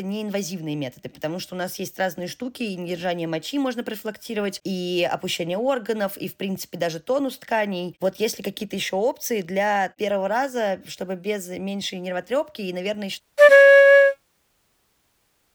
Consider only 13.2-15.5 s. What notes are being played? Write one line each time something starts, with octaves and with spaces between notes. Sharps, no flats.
D5
C#5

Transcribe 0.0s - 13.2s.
неинвазивные методы. Потому что у нас есть разные штуки, и недержание мочи можно профилактировать, и опущение органов, и, в принципе, даже тонус тканей. Вот если какие-то еще опции для первого раза, чтобы без меньшей нервотрепки и, наверное, еще